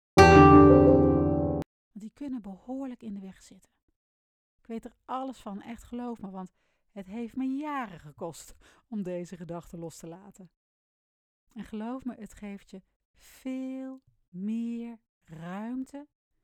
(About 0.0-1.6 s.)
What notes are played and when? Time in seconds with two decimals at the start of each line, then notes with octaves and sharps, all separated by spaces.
0.17 E2 G4
0.35 D3
0.53 D3
0.70 C4
0.87 C4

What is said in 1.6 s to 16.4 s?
Want die kunnen behoorlijk in de weg zitten. Ik weet er alles van, echt geloof me, want het heeft me jaren gekost om deze gedachten los te laten. En geloof me, het geeft je veel meer ruimte